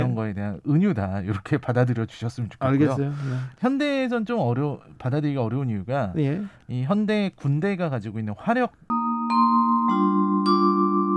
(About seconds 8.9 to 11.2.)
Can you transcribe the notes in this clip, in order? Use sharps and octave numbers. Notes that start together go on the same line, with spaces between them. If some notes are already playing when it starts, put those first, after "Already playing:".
Already playing: A#3 D#4 D#6
A#3 D#4 C6
G3 D4 F4
G3 D4 F4 D6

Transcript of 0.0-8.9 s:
이런 거에 대한 은유다 이렇게 받아들여 주셨으면 좋겠고요. 알겠어요. 네. 현대에선 좀 어려 받아들이기가 어려운 이유가 예. 이 현대 군대가 가지고 있는 화력